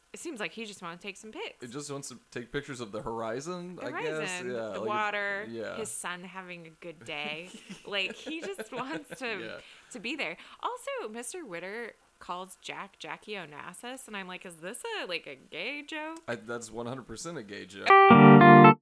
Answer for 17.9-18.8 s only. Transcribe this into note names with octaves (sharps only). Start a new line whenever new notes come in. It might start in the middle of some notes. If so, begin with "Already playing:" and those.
Already playing: G4
D3 G3 A#3
F4
A4